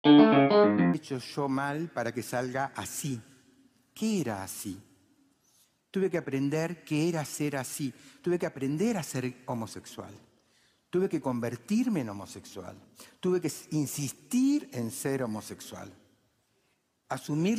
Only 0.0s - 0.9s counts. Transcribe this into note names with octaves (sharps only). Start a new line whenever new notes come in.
D3
A3
C#3
G#3
G#2
F2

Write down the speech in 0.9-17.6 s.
hecho yo mal para que salga así. ¿Qué era así? Tuve que aprender qué era ser así. Tuve que aprender a ser homosexual. Tuve que convertirme en homosexual. Tuve que insistir en ser homosexual. Asumir